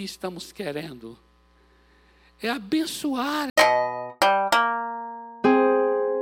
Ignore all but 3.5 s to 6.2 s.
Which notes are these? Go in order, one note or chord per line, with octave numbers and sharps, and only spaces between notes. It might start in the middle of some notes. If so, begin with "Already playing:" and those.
B2 B3 D#5
G3
A#3
C4 G#4